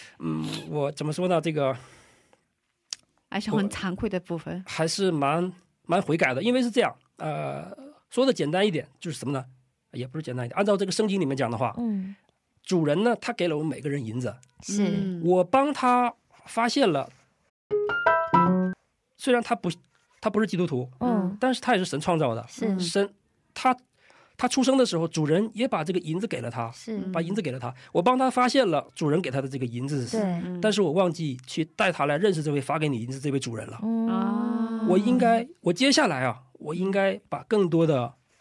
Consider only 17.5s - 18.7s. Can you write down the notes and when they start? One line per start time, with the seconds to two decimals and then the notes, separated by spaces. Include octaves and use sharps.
17.71 G#4
17.89 F6
18.06 E5 B5 E6 G6
18.33 F3 B5 E6
18.46 F#3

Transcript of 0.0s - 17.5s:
嗯，我怎么说呢？这个还是很惭愧的部分。还是蛮蛮悔改的，因为是这样，呃，说的简单一点就是什么呢？也不是简单一点，按照这个圣经里面讲的话，嗯，主人呢，他给了我们每个人银子，是，嗯。我帮他发现了，